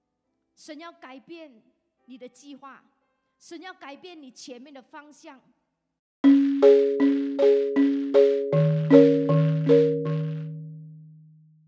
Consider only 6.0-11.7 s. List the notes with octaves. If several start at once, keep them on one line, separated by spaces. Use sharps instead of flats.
C#4
G#4 C#5
C#4
G#4 C#5
C#4
G#4 C#5
D#3
C#4 A#4 C#5
D#3
C#4 A#4 C#5
D#3